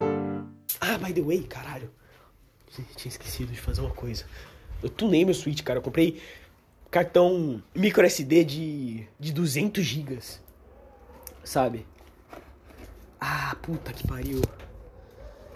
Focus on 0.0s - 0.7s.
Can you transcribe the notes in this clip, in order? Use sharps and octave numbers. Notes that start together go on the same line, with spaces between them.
G2 D3 G3 A#3 D4 A4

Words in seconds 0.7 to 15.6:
Ah, by the way, caralho. Tinha esquecido de fazer uma coisa. Eu tunei meu Switch, cara. Eu comprei cartão micro SD de, de 200 GB. Sabe? Ah, puta que pariu.